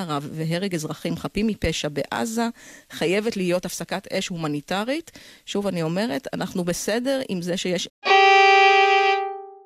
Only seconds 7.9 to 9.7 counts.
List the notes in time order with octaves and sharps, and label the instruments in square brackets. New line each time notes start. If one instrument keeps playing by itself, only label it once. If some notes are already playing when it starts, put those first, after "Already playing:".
[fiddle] G4 G#4